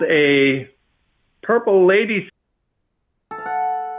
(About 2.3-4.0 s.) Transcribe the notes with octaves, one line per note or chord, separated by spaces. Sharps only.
A4
F5
F#5